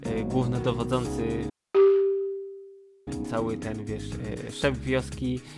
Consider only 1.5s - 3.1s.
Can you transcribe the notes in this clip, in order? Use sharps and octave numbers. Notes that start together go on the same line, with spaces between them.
G4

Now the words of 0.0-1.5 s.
y, głównodowodzący,